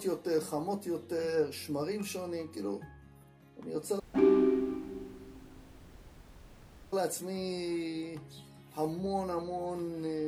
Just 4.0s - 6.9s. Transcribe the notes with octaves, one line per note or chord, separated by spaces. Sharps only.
G3 C4 C#4 D#4 F#4 G4